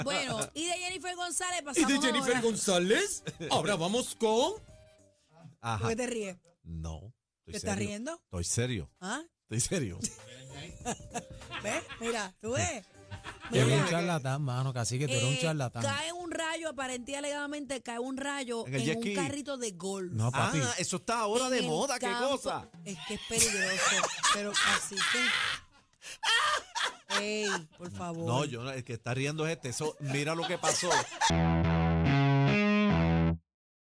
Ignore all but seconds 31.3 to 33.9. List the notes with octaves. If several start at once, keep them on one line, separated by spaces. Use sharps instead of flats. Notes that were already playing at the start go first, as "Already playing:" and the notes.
Already playing: E2
E2
C#3
G#3
E2